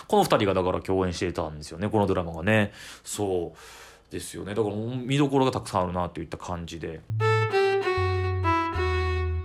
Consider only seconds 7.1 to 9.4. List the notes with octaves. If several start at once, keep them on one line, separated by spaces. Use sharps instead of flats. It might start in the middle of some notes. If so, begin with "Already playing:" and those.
Already playing: A2
A4
G4
F#4
F#2
E4
E2 F#4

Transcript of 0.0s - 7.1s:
この二人がだから共演してたんですよね、このドラマがね。そう。ですよね。だから見どころがたくさんあるなといった感じで。